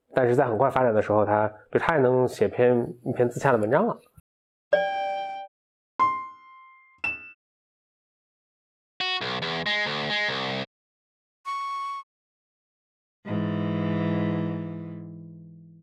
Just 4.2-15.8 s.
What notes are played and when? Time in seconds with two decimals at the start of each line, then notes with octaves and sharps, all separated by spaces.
4.73 D5 G5
5.99 C6
7.04 E7
9.01 F#4
9.21 B1
9.42 E2
9.66 G#3
9.86 D2
10.10 G#3
10.28 C2
11.46 C#6
13.25 G#2 E3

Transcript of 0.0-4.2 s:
但是在很快发展的时候，它就它也能写篇一篇自洽的文章了，